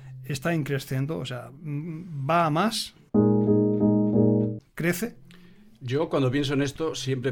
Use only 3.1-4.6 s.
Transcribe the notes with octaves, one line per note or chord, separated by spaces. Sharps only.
A#2 G#3 D#4 G#4
A#2 G#3 D#4 G#4
A#2 G#3 D#4 G#4
A#2 G#3 D#4 G#4